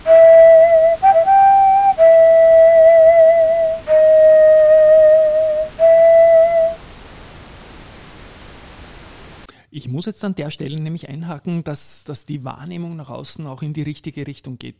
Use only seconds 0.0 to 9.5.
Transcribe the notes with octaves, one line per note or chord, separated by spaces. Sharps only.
E5
G5
E5
G5
E5
D#5
E5